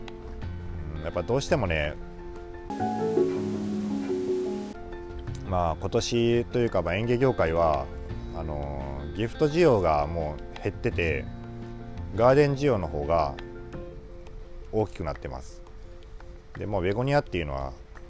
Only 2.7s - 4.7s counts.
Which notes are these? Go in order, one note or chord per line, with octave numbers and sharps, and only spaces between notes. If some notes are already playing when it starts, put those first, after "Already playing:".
Already playing: G#3 C#4 G#5
A2 F#5
E3 A4
C#4 F#4
G#2
G#2
F#3
C#4
B2
B2
G#3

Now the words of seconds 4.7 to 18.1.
まあ今年というかまあ園芸業界はあのギフト需要がもう減っててガーデン需要の方が大きくなってます。でもうベゴニアっていうのは